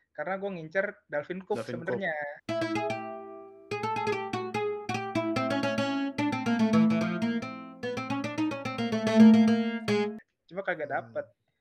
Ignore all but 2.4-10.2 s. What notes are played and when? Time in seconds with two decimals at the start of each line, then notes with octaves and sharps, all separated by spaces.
2.49 E4
2.61 E4
2.75 G#4
2.90 G4
3.71 G#4
3.83 A4
3.96 G#4
4.07 G#4
4.12 G4
4.33 F#4
4.54 G#4
4.89 F#4
4.94 G4
5.15 E4
5.36 C4
5.50 C#4
5.63 C#4
5.78 C#4
6.18 D4
6.32 C4
6.46 A#3
6.59 A3
6.73 E3
6.90 E3
7.01 F3
7.22 A#3
7.42 C4
7.83 B3
7.97 C4
8.10 C#4
8.24 D4
8.38 D#4
8.51 C#4
8.65 C4
8.78 A#3
8.92 A3
9.07 A3
9.20 A#3
9.34 A#3
9.48 A#3
9.88 G#3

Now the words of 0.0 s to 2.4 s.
karena gue ngincer Dalvin Cook sebenarnya.